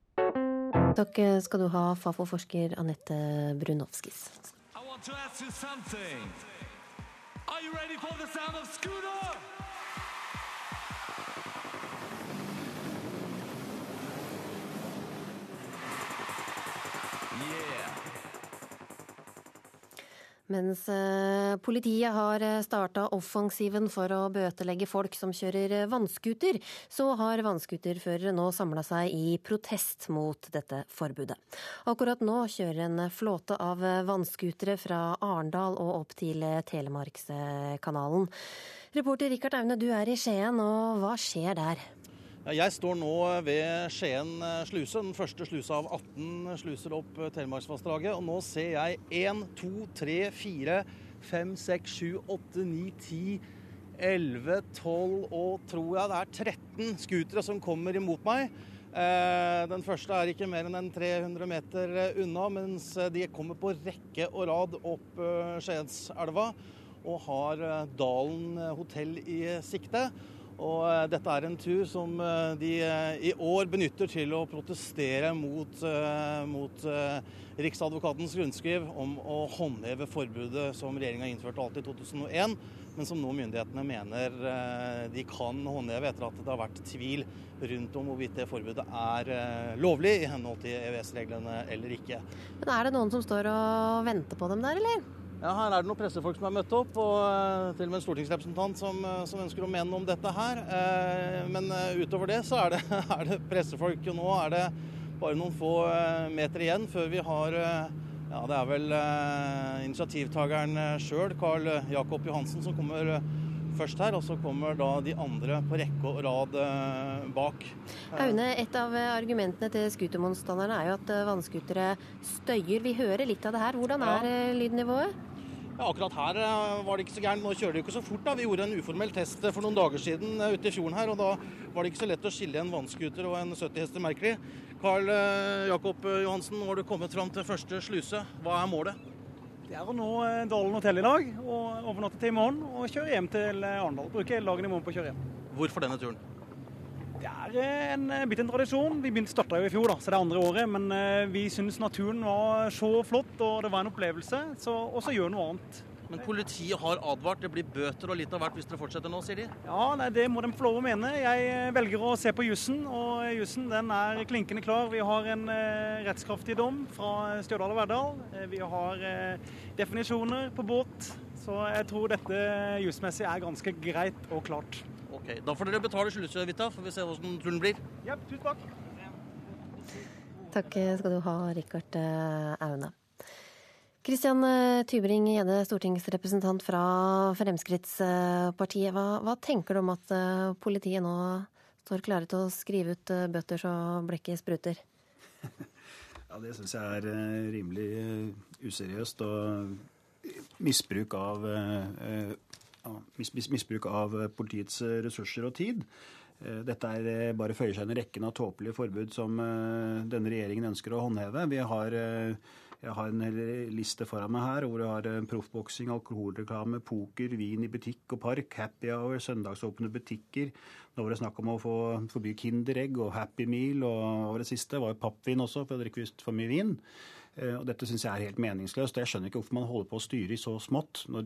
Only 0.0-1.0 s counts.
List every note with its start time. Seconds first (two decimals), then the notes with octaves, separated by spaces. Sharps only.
0.18 F#4 A4 C#5 F#5
0.35 C4
0.73 F2 C3 E3 G#5 A5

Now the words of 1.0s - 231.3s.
takk skal du ha, Fafo-forsker Anette Brunovskis. Are you ready for the sound of scooter? Mens eh, politiet har eh, starta offensiven for å bøtelegge folk som kjører eh, vannskuter, så har vannskuterførere nå samla seg i protest mot dette forbudet. Akkurat nå kjører en flåte av vannskutere fra Arendal og opp til Telemarkskanalen. Reporter Rikard Aune, du er i Skien, og hva skjer der? Jeg står nå ved Skien eh, sluse, den første slusa av 18 sluser opp eh, Telemarksvassdraget. Og nå ser jeg 1, 2, 3, 4, 5, 6, 7, 8, 9, 10, 11, 12 og tror jeg det er 13 scootere som kommer imot meg. Eh, den første er ikke mer enn 300 meter unna, mens de kommer på rekke og rad opp Skienselva og har Dalen hotell i sikte. Og eh, dette er en tur som eh, de eh, i år benytter til å protestere mot, mot Riksadvokatens rundskriv om å håndheve forbudet som regjeringa innførte alt i 2001, men som nå myndighetene mener de kan håndheve etter at det har vært tvil rundt om hvorvidt det forbudet er lovlig i henhold til EØS-reglene eller ikke. Men Er det noen som står og venter på dem der, eller? Ja, Her er det noen pressefolk som har møtt opp, og uh, til og med en stortingsrepresentant som, uh, som, ønsker å mene noe om dette her. Uh, men utover det så er det, er det, pressefolk. Og nå er det bare noen få meter igjen før vi har ja, det er vel initiativtakeren sjøl, Carl Jakob Johansen, som kommer først her. Og så kommer da de andre på rekke og rad bak. Aune, et av argumentene til scootermotstanderne er jo at vannscootere støyer. Vi hører litt av det her. Hvordan er ja. lydnivået? Ja, akkurat her eh, var det ikke så gærent. Nå kjører de jo ikke så fort. da. Vi gjorde en uformell test for noen dager siden eh, ute i fjorden her, og da var det ikke så lett å skille en vannscooter og en 70 hester merkelig. Karl eh, Jakob Johansen, nå har du kommet fram til første sluse. Hva er målet? Det er å nå Dalen hotell i dag og overnatte til i morgen og kjøre hjem til Arendal. Bruke hele dagen i morgen på å kjøre hjem. Hvorfor denne turen? Det er eh, en, eh, blitt en tradisjon. Vi begynte starta jo i fjor, da, så det er andre året. Men eh, vi syns naturen var så flott, og det var en opplevelse. Og så gjør noe annet. Men politiet har advart. Det blir bøter og litt av hvert hvis dere fortsetter nå, sier de? Ja, nei, det må de få lov å mene. Jeg velger å se på jussen, og jussen den er klinkende klar. Vi har en eh, rettskraftig dom fra Stjørdal og Verdal. Vi har eh, definisjoner på båt. Så jeg tror dette jussmessig er ganske greit og klart. Ok, Da får dere betale sluttevita, får vi se hvordan turen blir. Ja, tusen takk. Takk skal du ha, Rikard eh, Aune. Kristian eh, Tybring-Gjedde, stortingsrepresentant fra Fremskrittspartiet. Hva, hva, tenker du om at eh, politiet nå står klare til å skrive ut bøter så blekket spruter? Ja, Det syns jeg er rimelig useriøst. og misbruk av, misbruk av politiets ressurser og tid. Dette er bare føyer seg inn i rekken av tåpelige forbud som denne regjeringen ønsker å håndheve. Vi har jeg har en hel liste foran meg her hvor du har eh, proffboksing, alkoholreklame, poker, vin i butikk og park, happy hour, søndagsåpne butikker. Nå var det snakk om å få forby Kinderegg og Happy Meal, og, det siste var jo pappvin også, for å drikke for mye vin. Eh, og Dette syns jeg er helt meningsløst. og Jeg skjønner ikke hvorfor man holder på å styre i så smått når